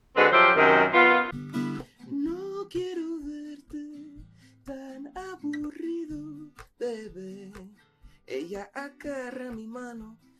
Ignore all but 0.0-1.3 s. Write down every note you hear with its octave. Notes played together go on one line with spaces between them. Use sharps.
D3 G#3 C4 F#4 B4
F3 F#3 G4 C5 E5
F#2 C3 D#3
B3 F4